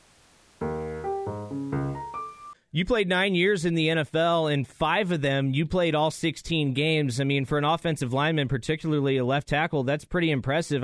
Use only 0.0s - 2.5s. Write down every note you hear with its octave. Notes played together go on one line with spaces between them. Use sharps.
D#2
G4
G#2
C#3
C#2
A#5
D6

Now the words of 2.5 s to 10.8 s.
You played nine years in the NFL, and five of them you played all 16 games. I mean, for an offensive lineman, particularly a left tackle, that's pretty impressive.